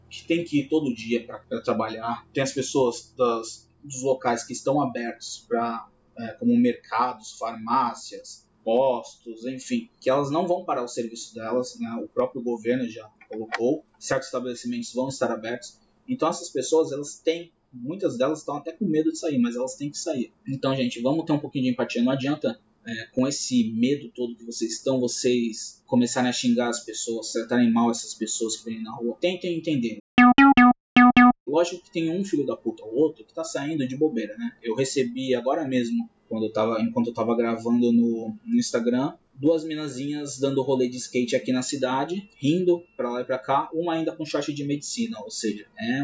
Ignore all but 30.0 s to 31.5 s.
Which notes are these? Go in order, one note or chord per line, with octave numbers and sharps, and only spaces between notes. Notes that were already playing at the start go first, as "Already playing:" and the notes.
B3
C#4
B3
B3
B3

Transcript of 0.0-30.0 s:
que tem que ir todo dia para trabalhar, tem as pessoas das, dos locais que estão abertos para é, como mercados, farmácias, postos, enfim, que elas não vão parar o serviço delas, né? o próprio governo já colocou, certos estabelecimentos vão estar abertos. Então essas pessoas elas têm muitas delas estão até com medo de sair, mas elas têm que sair. Então, gente, vamos ter um pouquinho de empatia. Não adianta é, com esse medo todo que vocês estão, vocês começarem a xingar as pessoas, tratarem mal essas pessoas que vêm na rua. Tentem entender.